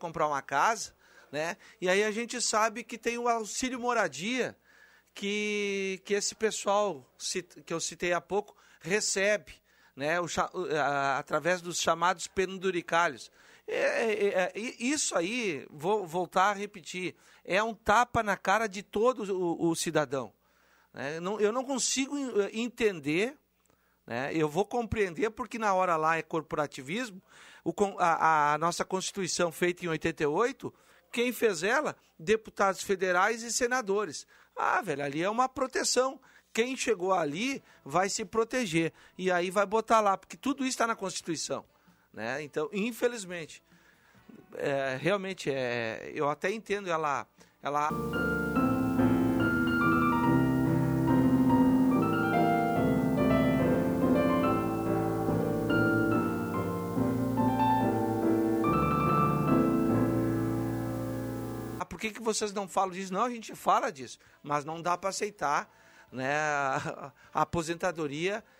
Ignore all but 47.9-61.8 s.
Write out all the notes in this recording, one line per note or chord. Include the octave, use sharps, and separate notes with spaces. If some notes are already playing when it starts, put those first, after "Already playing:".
Already playing: D2 D3 F3 A#3 D6
D2 D3 F3 A#3 F6
A#1 A2 F3 C4 E4 E6
A#1 A2 F3 C4 E4
F1 E2 E3 F6
F6
F1 E2 E3 D6
E6
D6
A#5
C2 C3 E3 A#5
C2 C3 E3
E1 E2 C3 F3 C4 A#5
E1 E2 C3 F3 C4 A#5
A2 E3 G3 A#3 D6
E6
F6
G5
A2 E3 G3 A#3 F5
E1 D2 C3 F3 A3 E5
E1 D2 C3 F3 A3 D5
E5
D5
A1 G2 F3 A3 C4 C5
A1 G2 F3 A3 C4 C5
D5
C6
A1 A2 G3 E6
A1 A2 G3
A#1 A2 E3 A#3 D4
A#1 A2 E3 A#3 D4 F6
G2 F3 A#3 E6
G2 F3 A#3 C6
A#1 A#2 G3 C4
A#1 A#2 G3 C4 A5
G5
A5
A5
A2 G3 A#3 E4
A2 G3 A#3 E4
E1 D2 D3 F3 D6
E6
D6
E6
D6
E1 D2 D3 F3 E6
D6
A#1 A#2 A3 C4 E4 E6
A#1 A#2 A3 C4 E4